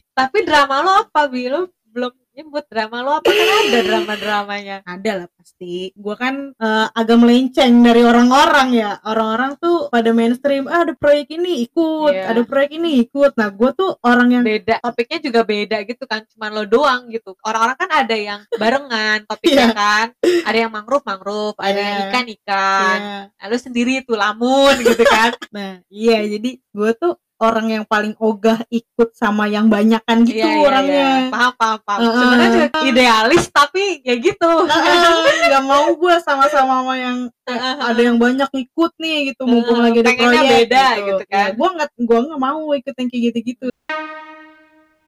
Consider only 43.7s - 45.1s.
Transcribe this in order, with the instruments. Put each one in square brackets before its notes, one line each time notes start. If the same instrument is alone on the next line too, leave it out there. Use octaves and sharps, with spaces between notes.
[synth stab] D#4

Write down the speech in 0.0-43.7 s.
tapi drama lo apa bi lo belum nyebut drama lo apa? Kan ada drama-dramanya. Ada lah pasti. Gue kan eh, agak melenceng dari orang-orang ya. Orang-orang tuh pada mainstream ah ada proyek ini ikut. Iya. ada proyek ini ikut. Nah gue tuh orang yang beda. Topiknya juga beda gitu kan. Cuman lo doang gitu. Orang-orang kan ada yang barengan topiknya Iya. kan. Ada yang mangrove mangrove ada yang Iya. ikan ikan ya, lalu sendiri tuh lamun gitu kan. Nah iya. Jadi gue tuh orang yang paling ogah ikut sama yang banyakan gitu Iya, iya, orangnya. Iya. paham paham paham. Heeh. sebenarnya juga idealis tapi ya gitu. Nggak mau gue sama-sama sama yang Heeh. ada yang banyak ikut nih gitu mumpung Heeh, lagi ada proyek beda gitu. kan. gue nggak gue nggak mau ikut yang kayak gitu-gitu.